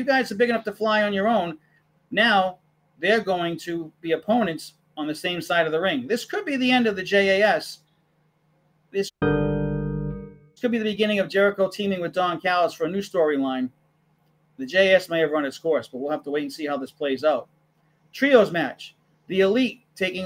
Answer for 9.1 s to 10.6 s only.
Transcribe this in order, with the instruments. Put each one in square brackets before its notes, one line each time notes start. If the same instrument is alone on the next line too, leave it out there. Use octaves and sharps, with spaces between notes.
[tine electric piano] G#1 D3 G3 A#4 D#6 G6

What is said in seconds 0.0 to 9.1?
guys are big enough to fly on your own. Now they're going to be opponents on the same side of the ring. This could be the end of the JAS. This